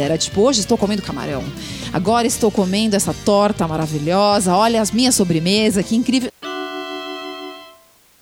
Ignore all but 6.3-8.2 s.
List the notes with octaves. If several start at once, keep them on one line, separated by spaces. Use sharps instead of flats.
D4 F#4 E5 F#5 C6